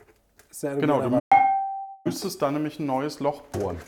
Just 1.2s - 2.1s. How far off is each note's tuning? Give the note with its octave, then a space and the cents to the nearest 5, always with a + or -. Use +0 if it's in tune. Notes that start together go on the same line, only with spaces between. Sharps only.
G5 -10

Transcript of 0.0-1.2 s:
ist irgendwie Genau, du Wand?